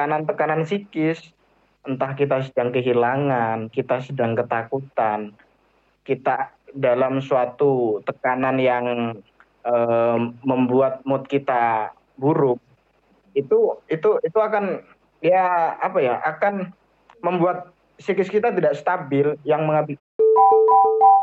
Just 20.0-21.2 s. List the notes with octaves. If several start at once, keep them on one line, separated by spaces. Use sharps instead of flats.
A4
G5 B5
A4
G5 B5
A4
G5 B5